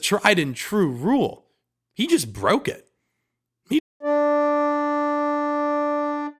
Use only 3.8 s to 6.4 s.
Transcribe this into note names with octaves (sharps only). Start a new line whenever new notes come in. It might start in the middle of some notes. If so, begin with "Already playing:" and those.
D4 D5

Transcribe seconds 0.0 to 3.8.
tried and true rule. He just broke it. He